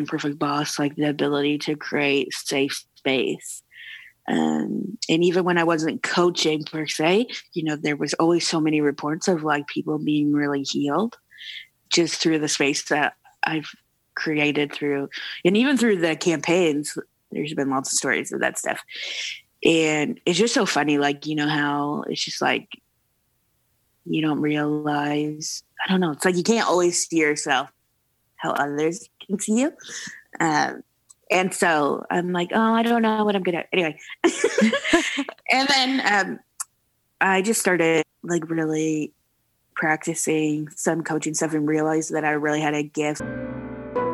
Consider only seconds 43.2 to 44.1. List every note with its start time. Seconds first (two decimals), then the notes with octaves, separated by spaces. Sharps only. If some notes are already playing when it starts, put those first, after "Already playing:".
Already playing: C2 B2 A3 D4 C5
43.96 B2 F#3 B3 E4 B4